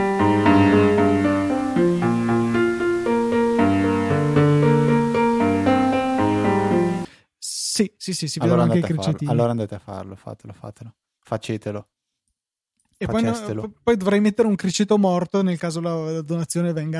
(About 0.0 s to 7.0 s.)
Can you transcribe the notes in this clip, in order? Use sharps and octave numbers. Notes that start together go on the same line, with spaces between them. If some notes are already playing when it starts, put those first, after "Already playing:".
Already playing: G3
G#2
G2
G#3
G2
D4
C4
F3
A#2
A#2
F4
F4
A#3
A#3
G2
A#3
D3
D3
A#3
A#3
A#3
G2
C4
C4
G#2
G3
F3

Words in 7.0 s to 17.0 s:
Sì, sì, sì, si allora vedono anche i cricetini. Allora andate a farlo, fatelo, fatelo. Facetelo. E poi, no, poi, dovrei mettere un criceto morto nel caso la, la donazione venga